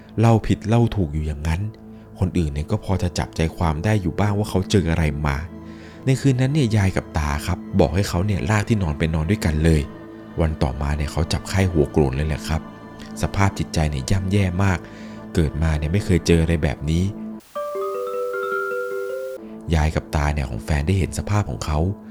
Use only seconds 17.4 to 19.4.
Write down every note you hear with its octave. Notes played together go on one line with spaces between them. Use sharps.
D5 D6
G4
D#6
B4
E6
B4
G4 F6
E6
G4 F6
B4
G4
C5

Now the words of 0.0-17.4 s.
เล่าผิดเล่าถูกอยู่อย่างนั้นคนอื่นเนี่ยก็พอจะจับใจความได้อยู่บ้างว่าเขาเจออะไรมาในคืนนั้นเนี่ยยายกับตาครับบอกให้เขาเนี่ยลากที่นอนไปนอนด้วยกันเลยวันต่อมาเนี่ยเขาจับไข้หัวโกรนเลยแหละครับสภาพจิตใจเนี่ยย่ำแย่มากเกิดมาเนี่ยไม่เคยเจออะไรแบบนี้